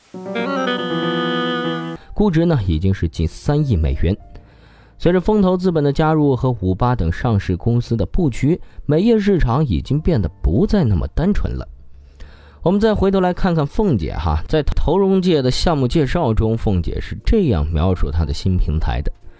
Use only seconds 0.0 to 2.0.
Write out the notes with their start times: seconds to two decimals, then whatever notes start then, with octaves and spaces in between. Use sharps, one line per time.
0.14 F#3
0.26 G3
0.35 A#3
0.39 F#3
0.46 C#4
0.57 C4
0.67 B3
0.78 F3 B3
0.90 E3
1.03 F3
1.64 E3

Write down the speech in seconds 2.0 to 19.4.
估值呢已经是近三亿美元。随着风投资本的加入和五八等上市公司的布局，美业市场已经变得不再那么单纯了。我们再回头来看看凤姐哈，在投融界的项目介绍中，凤姐是这样描述她的新平台的：